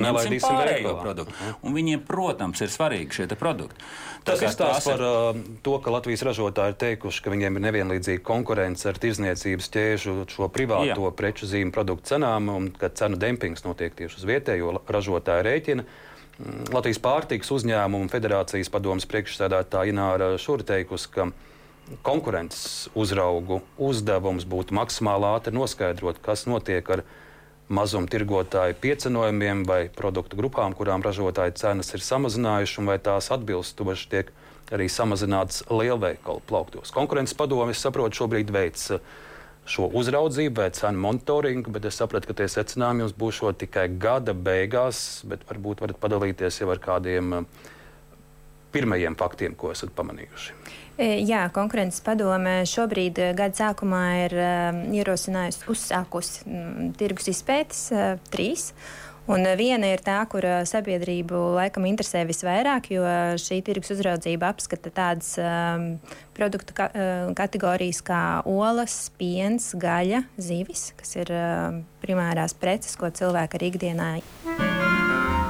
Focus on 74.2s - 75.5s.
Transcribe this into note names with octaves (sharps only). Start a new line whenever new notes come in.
E4
F3 G#3 A3 D4 C#5
F4 F6
F#3 D4
C3
D#2 G#3 A#5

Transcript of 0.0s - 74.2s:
neņemsim pārējo produktu. Un viņiem, protams, ir svarīgi šie produkti. Tas ir stāsts par ir... to, ka Latvijas ražotāji ir teikuši, ka viņiem ir nevienlīdzīga konkurence ar tirzniecības ķēžu šo privāto Jā. preču zīmu produktu cenām, un ka cenu dempings notiek tieši uz vietējo ražotāju rēķina. Mm, Latvijas pārtikas uzņēmumu federācijas padomas priekšsēdētāja Ināra Šura teikusi, ka konkurences uzraugu uzdevums būtu maksimāli ātri noskaidrot, kas notiek ar viņu mazumtirgotāju piecenojumiem vai produktu grupām, kurām ražotāji cenas ir samazinājušas, un vai tās atbilstoši tiek arī samazinātas lielveikalu plauktos. Konkurences padome, es saprotu, šobrīd veids uh, šo uzraudzību vai cenu monitoringu, bet es sapratu, ka tie secinājumi jums būs tikai gada beigās, bet varbūt varat padalīties jau ar kādiem uh, pirmajiem faktiem, ko esat pamanījuši. E, jā, konkurences padome šobrīd e, gada sākumā ir e, ierosinājusi, uzsākusi tirgus izpētes trīs. Un viena ir tā, kur sabiedrību laikam interesē visvairāk, jo šī tirgus uzraudzība apskata tādas um, produktu ka, kategorijas kā olas, piens, gaļa, zivis, kas ir uh, primārās preces, ko cilvēki arī ikdienā